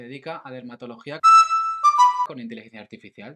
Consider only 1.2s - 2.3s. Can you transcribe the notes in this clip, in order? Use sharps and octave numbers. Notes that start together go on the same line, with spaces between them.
E6
D6
B5